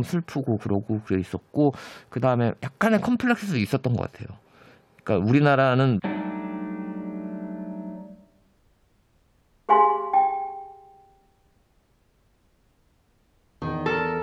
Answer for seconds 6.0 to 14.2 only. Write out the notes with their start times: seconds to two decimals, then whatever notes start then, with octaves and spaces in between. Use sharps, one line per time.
6.04 F#3 G3 A3 D4 D#4
9.69 G4 G#4 F5 G#5 C6
10.13 G5
13.62 E2 D#3
13.86 A4 A#4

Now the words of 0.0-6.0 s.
슬프고 그러고 그래 있었고 그 다음에 약간의 컴플렉스도 있었던 것 같아요. 그러니까 우리나라는